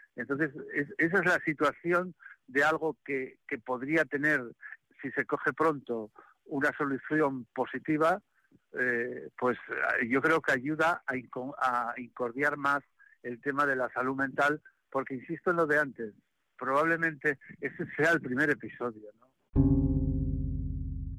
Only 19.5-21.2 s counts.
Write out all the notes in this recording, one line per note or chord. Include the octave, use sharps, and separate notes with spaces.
F#1 D2 C3 C#4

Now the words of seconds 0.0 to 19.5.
Entonces, esa es la situación de algo que, que podría tener, si se coge pronto, una solución positiva, eh, pues eh, yo creo que ayuda a, a incordiar más el tema de la salud mental, porque insisto en lo de antes, probablemente ese sea el primer episodio, ¿no?